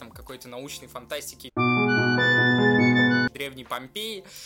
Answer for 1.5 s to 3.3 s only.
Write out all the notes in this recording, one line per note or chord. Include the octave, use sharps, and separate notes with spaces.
B2 D6
G#3
F#6
B2
B3 A6
B2
G#3
B2 C#7
B3 A6
F#6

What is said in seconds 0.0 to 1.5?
там какой-то научной фантастики